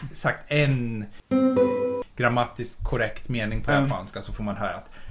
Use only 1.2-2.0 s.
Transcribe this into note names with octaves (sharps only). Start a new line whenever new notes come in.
C4
B4